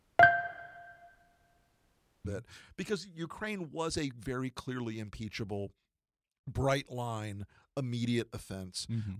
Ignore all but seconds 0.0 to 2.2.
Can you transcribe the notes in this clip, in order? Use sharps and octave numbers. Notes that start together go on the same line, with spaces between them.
F5 G6